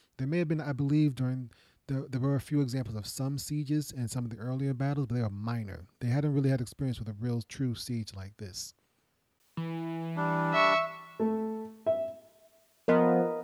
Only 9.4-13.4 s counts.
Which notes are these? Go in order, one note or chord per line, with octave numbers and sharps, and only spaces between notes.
E3
G3 D4
E5 C#6
A3
E5
F3 B3 A#4 D#5